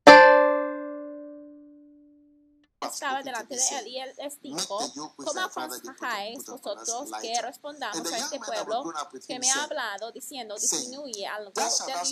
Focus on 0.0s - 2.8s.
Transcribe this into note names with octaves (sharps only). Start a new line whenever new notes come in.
D4 C5 D5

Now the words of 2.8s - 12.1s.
estaba delante de él y él les dijo, ¿cómo aconsejáis vosotros que respondamos a este pueblo que me ha hablado diciendo disminuye algo del